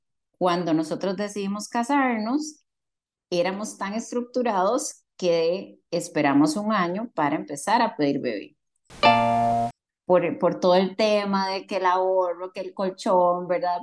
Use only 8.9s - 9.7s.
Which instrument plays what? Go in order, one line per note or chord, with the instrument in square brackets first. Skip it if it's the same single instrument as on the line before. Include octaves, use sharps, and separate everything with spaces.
[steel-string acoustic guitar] A#2 F5 [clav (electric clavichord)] D5 A5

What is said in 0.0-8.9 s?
Cuando nosotros decidimos casarnos, éramos tan estructurados que esperamos un año para empezar a pedir bebé.